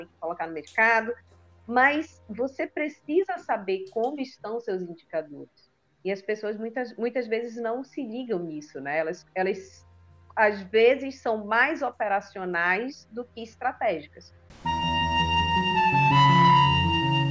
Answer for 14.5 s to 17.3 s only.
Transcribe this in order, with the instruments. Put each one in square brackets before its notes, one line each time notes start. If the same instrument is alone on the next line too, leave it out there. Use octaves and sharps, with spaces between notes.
[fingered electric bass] E2 [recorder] A#5
[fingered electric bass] E2
E2
E2
F#2
F#3
[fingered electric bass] F#3 [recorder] A5
[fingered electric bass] C#3 [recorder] A5
[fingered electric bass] C#3 [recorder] B5
[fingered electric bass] F3
[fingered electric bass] C#3 [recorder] A#5
[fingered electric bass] F2
E3
C#3